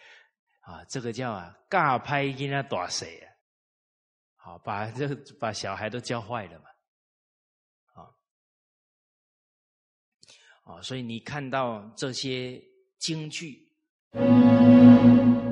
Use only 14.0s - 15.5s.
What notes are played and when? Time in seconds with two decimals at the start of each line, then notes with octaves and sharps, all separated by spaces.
14.15 A1 A#2 B3 C#4 C#5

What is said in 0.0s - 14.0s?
啊，这个叫啊尬拍音啊打谁啊？好，把这把小孩都教坏了嘛，啊，啊，所以你看到这些京剧，